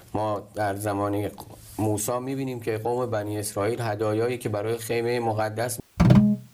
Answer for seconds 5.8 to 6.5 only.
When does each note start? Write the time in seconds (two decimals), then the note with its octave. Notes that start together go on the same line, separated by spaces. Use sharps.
6.00 E3
6.05 C3
6.10 E3
6.15 G#3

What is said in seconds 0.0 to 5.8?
ما در زمان موسی می‌بینیم که قوم بنی اسرائیل هدایایی که برای خیمه مقدس